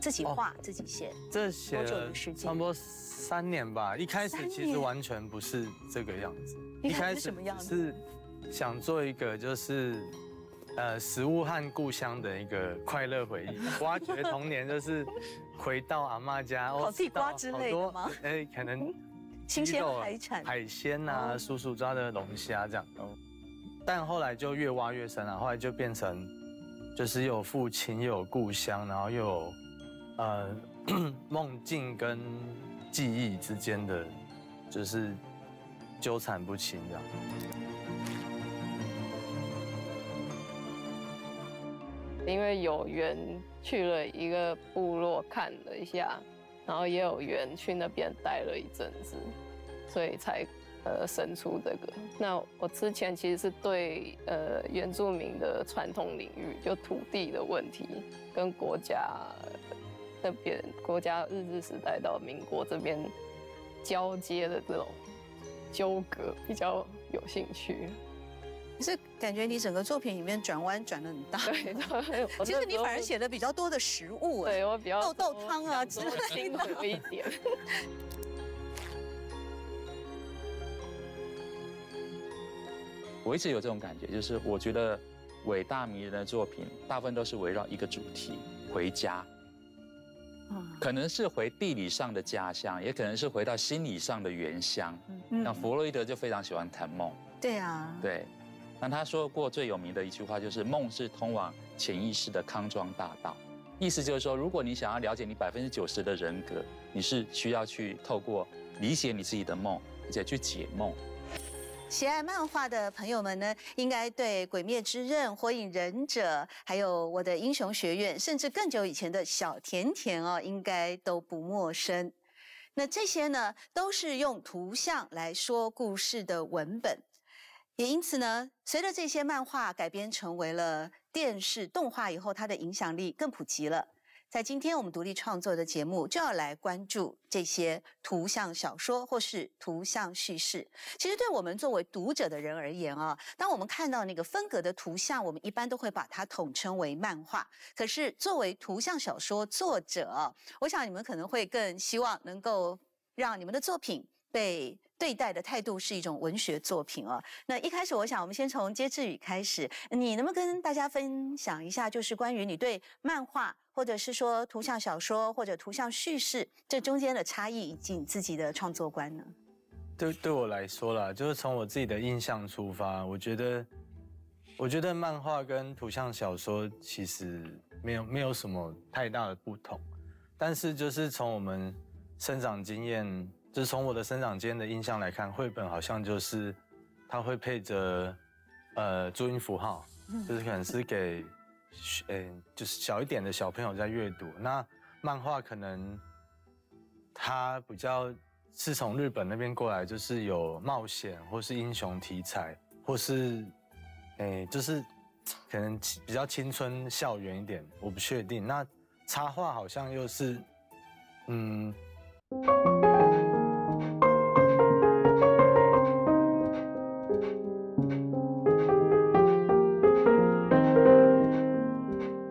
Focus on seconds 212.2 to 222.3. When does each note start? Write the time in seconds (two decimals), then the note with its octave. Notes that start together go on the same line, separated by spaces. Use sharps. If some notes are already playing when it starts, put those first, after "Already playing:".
212.31 C4
212.48 C#5 C#6
212.65 F3 C#5 C#6
212.83 G#4 G#5
212.94 G5
212.99 D#3 G#4 G#5
213.33 A#3
213.68 D#3
214.02 A#3 C5 C6
214.36 C#3 C5 C6
214.59 A#4 A#5
214.70 C#3
214.82 G#4 G#5
215.05 C#3 A#4 A#5
215.22 C#5 C#6
215.39 C#3 C5 C6
215.56 A#4 A#5
215.73 C4 C5 C6
216.07 C4 D#4 D#5
216.41 C4
216.75 C4
217.09 G3 G#4
217.44 G3
217.78 C#3
218.13 C4
218.46 D#3 G#4
218.69 G4
218.80 D#3
218.91 G#4
219.14 F3 G4
219.49 A#3 G4
219.83 C4 G#4
220.06 A#3 A#4
220.18 F3
220.51 D#3 C4 C5
220.76 A#4
220.85 G3 C4 C5
221.20 D#3
221.54 A#3
221.88 G3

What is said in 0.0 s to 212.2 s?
自己画自己写？这写了差不多三年吧。一开始其实完全不是这个样子。一开始什么样子？是想做一个就是。呃，食物和故乡的一个快乐回忆， 挖掘童年就是回到阿妈家， 烤地瓜之类的吗？哎，可能新鲜海产、海鲜呐，叔叔抓的龙虾这样。但后来就越挖越深了，后来就变成就是有父亲又有故乡，然后又有呃梦境跟记忆之间的就是纠缠不清这样。因为有缘去了一个部落看了一下，然后也有缘去那边待了一阵子，所以才呃生出这个。那我之前其实是对呃原住民的传统领域，就土地的问题，跟国家那边国家日治时代到民国这边交接的这种纠葛比较有兴趣。可是感觉你整个作品里面转弯转的很大，对， 其实你反而写的比较多的食物，对我比较豆豆汤啊之类的一点。我一直有这种感觉，就是我觉得伟大迷人的作品大部分都是围绕一个主题——回家。可能是回地理上的家乡，也可能是回到心理上的原乡。那弗洛伊德就非常喜欢谈梦。对啊，对。那他说过最有名的一句话就是“梦是通往潜意识的康庄大道”，意思就是说，如果你想要了解你百分之九十的人格，你是需要去透过理解你自己的梦，而且去解梦。喜爱漫画的朋友们呢，应该对《鬼灭之刃》《火影忍者》还有我的英雄学院，甚至更久以前的小甜甜哦，应该都不陌生。那这些呢，都是用图像来说故事的文本。也因此呢，随着这些漫画改编成为了电视动画以后，它的影响力更普及了。在今天我们独立创作的节目，就要来关注这些图像小说或是图像叙事。其实，对我们作为读者的人而言啊，当我们看到那个分格的图像，我们一般都会把它统称为漫画。可是，作为图像小说作者，我想你们可能会更希望能够让你们的作品被对待的态度是一种文学作品哦。那一开始，我想我们先从接志宇开始，你能不能跟大家分享一下，就是关于你对漫画？或者是说图像小说或者图像叙事这中间的差异以及你自己的创作观呢？对对我来说啦，就是从我自己的印象出发，我觉得，我觉得漫画跟图像小说其实没有没有什么太大的不同，但是就是从我们生长经验，就是从我的生长间的印象来看，绘本好像就是它会配着呃注音符号，就是可能是给。嗯，就是小一点的小朋友在阅读。那漫画可能它比较是从日本那边过来，就是有冒险或是英雄题材，或是哎，就是可能比较青春校园一点，我不确定。那插画好像又是，嗯